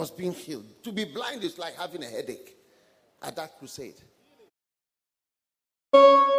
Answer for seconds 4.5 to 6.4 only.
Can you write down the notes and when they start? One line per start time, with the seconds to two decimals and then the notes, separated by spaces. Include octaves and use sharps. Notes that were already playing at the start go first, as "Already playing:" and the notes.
5.94 C#5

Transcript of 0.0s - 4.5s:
was being healed. To be blind is like having a headache at that crusade.